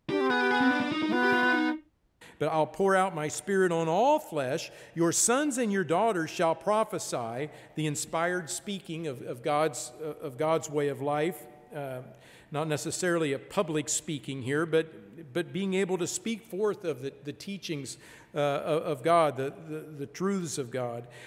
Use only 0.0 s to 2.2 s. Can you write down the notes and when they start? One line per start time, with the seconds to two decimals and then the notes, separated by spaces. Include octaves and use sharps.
0.10 D4 G4
0.21 C4
0.30 B3 G#4
0.41 G4
0.51 G#4
0.60 C4
0.71 D4
0.81 D4
0.92 D#4
1.02 D#4
1.07 G#3
1.12 B3 F4
1.23 G4
1.33 F4
1.43 F4
1.53 D#4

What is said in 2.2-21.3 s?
But I'll pour out my spirit on all flesh. Your sons and your daughters shall prophesy, the inspired speaking of, of, God's, uh, of God's way of life. Uh, not necessarily a public speaking here, but, but being able to speak forth of the, the teachings uh, of God, the, the, the, truths of God.